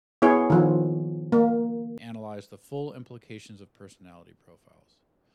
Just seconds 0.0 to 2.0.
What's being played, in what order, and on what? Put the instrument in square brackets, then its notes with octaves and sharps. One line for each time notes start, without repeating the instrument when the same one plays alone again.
[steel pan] B3 E4 G#4 C#5
D#3 F3
A#3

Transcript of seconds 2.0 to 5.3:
analyze the full implications of personality profiles.